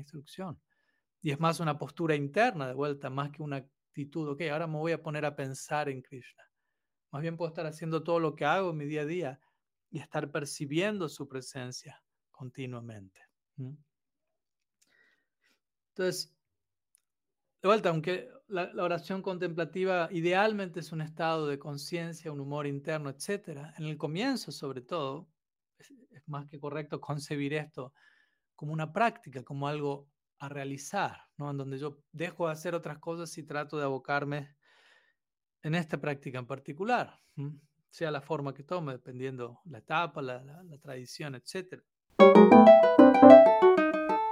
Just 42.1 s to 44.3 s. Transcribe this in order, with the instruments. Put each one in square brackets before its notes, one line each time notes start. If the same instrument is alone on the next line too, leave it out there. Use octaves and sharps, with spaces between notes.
[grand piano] G3 [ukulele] C#5
[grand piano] F#3 G#3 [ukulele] A#4
[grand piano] A3 B3 [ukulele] G5
[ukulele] E5
B4
[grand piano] C4 D4 [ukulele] B4
[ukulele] G5
[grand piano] C4 D4
[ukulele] E5
A4
F#4
D#4
D#4
A4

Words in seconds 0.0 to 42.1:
instrucción. Y es más una postura interna de vuelta, más que una actitud, ok, ahora me voy a poner a pensar en Krishna. Más bien puedo estar haciendo todo lo que hago en mi día a día y estar percibiendo su presencia continuamente. Entonces, de vuelta, aunque la, oración contemplativa idealmente es un estado de conciencia, un humor interno, etc., en el comienzo sobre todo, es, más que correcto concebir esto como una práctica, como algo a realizar, ¿no? en donde yo dejo de hacer otras cosas y trato de abocarme en esta práctica en particular, sea la forma que tome, dependiendo la etapa, la, tradición, etc.